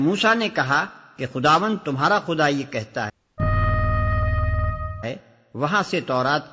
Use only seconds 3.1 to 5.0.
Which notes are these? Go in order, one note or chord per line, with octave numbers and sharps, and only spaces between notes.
D#1 G2 D#3 B3 D#5